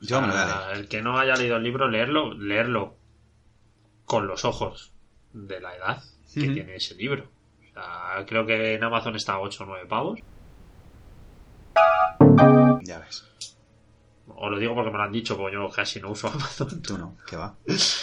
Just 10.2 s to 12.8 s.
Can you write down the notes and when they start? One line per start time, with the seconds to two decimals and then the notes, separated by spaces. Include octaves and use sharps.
11.76 E5 F#5 G#5 D6 D#6 F6
12.20 A2 D3 F#3 A3 A#3 C4
12.38 C#3 B3 G#4 D#5 G5 D6